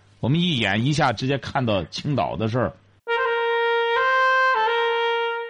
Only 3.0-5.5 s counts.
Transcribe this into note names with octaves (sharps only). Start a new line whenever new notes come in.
A#4
C5
A#4
C5
A4
A#4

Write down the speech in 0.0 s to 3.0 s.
我们一眼一下直接看到青岛的事儿，